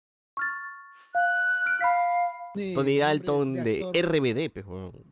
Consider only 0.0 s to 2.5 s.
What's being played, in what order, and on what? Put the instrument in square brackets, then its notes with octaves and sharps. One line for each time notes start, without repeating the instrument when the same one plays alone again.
[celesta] C#6 F6 A6
[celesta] F5 [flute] F#6
[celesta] F6 D7
[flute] F5 [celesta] B5 F6 B6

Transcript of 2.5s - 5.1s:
Tiene Tony Dalton de. RBD, pues.